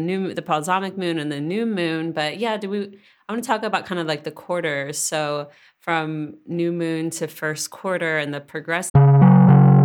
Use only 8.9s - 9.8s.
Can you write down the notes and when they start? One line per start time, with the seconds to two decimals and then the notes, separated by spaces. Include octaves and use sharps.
8.95 C#3
9.22 F#3
9.49 C#3